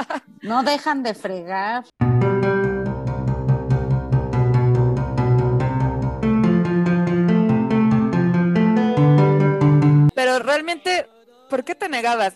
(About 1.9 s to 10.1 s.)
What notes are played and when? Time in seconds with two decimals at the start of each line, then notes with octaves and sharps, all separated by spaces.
2.01 B2
2.21 G3
2.43 G3
2.64 C2
2.86 C2
3.07 C2
3.27 C2
3.48 C2
3.70 C2
3.90 C2
4.12 C2
4.33 B2
4.54 B2
4.75 C2
4.97 C2
5.18 B2
5.38 C2
5.60 C3
5.80 C2
6.02 C2
6.23 A3
6.44 F3
6.65 F3
6.86 F3
7.07 F3
7.28 A3
7.49 C3
7.70 A3
7.91 C3
8.13 F3
8.34 F3
8.56 A3
8.76 B3
8.97 D3
9.18 G3
9.40 G3
9.61 D3
9.82 D3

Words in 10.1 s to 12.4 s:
Pero realmente, ¿por qué te negabas?